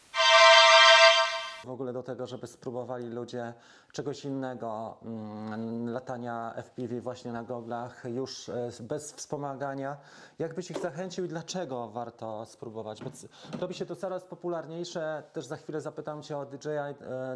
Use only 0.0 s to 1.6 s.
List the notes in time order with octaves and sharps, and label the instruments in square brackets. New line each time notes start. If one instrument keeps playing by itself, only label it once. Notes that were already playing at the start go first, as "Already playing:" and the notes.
[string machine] E5 A#5 C6 D6 G6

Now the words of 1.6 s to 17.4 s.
w ogóle do tego, żeby spróbowali ludzie czegoś innego, mm, latania FPV właśnie na goglach, już e, bez wspomagania. Jak byś ich zachęcił i dlaczego warto spróbować? Bo robi się to coraz popularniejsze, też za chwilę zapytam Cię o DJI e,